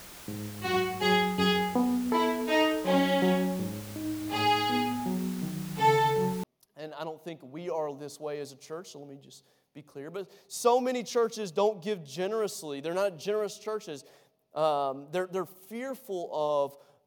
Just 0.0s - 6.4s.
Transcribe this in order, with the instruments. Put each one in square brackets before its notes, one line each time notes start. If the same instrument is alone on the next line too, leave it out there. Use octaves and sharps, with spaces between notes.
[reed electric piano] G#2
[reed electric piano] F#2 [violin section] F#4
[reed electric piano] F#3 [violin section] G#4
[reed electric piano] F#2 [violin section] G#4
[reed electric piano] B3
[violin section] E4 [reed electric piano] A4
[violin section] D#4 [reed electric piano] A4
[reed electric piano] F#3 [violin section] C#4
[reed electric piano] F#3
G#2
D#4
[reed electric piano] A2 [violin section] G#4
[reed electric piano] B3
F#3
D#3
[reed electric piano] C#3 [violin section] A4
[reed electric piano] F#3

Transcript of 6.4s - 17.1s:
And I don't think we are this way as a church, so let me just be clear. But so many churches don't give generously. They're not generous churches. Um, they're, they're fearful of